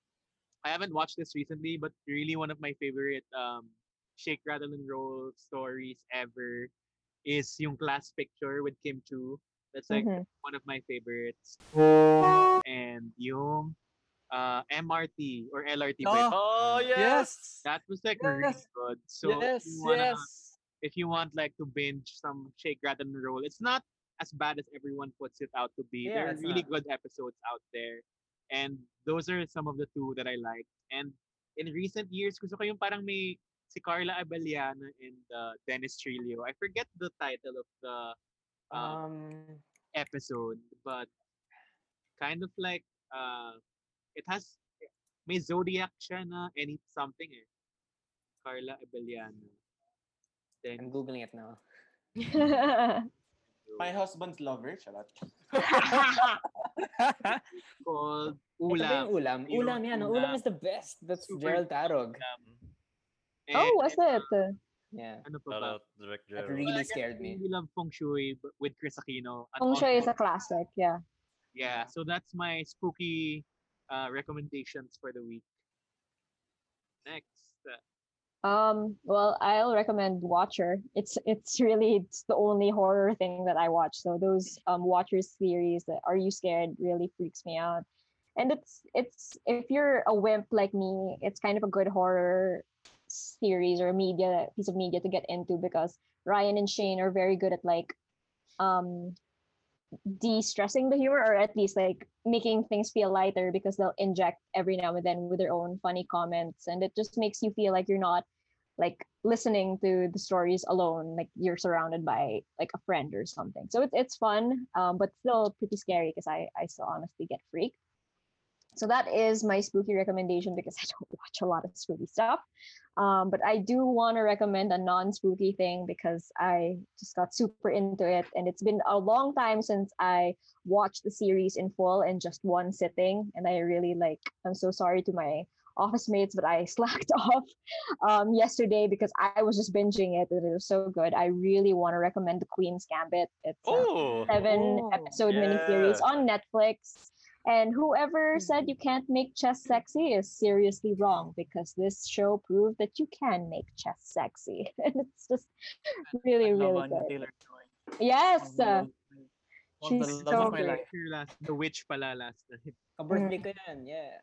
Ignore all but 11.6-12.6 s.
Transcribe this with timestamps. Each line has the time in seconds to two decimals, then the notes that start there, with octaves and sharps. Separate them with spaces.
11.75 D#3
12.21 F#4